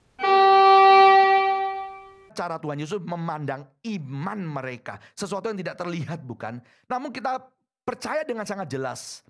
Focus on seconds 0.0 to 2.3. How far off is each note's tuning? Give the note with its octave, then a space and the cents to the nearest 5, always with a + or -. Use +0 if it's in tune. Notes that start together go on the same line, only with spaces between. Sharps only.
G4 -20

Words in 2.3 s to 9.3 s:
cara Tuhan Yesus memandang iman mereka. Sesuatu yang tidak terlihat bukan. Namun kita percaya dengan sangat jelas